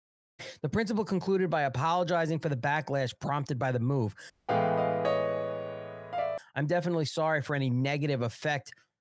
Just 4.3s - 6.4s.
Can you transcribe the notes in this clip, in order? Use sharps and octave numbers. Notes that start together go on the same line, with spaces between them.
A2 E3 G#3 B3 F5 G5
D#5 F5
C#5 D#5
F5
D5 E5